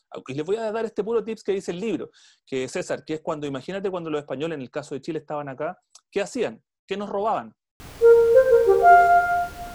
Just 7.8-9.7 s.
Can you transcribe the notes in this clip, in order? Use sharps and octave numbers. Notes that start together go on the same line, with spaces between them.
A#4
C5
A#4
G4
F5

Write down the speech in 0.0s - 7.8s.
Y les voy a dar este puro tips que dice el libro, que César, que es cuando, imagínate cuando los españoles, en el caso de Chile, estaban acá, ¿qué hacían? ¿Qué nos robaban?